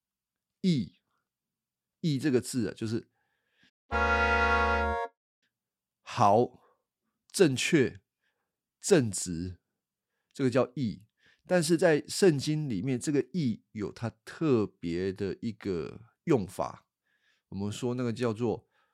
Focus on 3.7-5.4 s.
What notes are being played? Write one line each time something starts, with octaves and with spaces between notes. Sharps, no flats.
D2 B3 C#4 A#4 C#5 F5